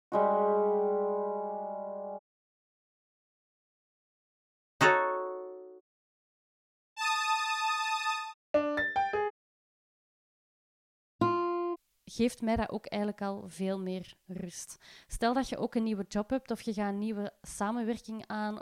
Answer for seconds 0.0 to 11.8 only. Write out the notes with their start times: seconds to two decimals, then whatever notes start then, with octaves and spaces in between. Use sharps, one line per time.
0.12 G3 G#3 F#4
4.81 D#4 F#4 A4 C#5
6.96 A5 D#6
8.54 D4
8.77 A6
8.96 G5
9.13 G#4
11.21 F4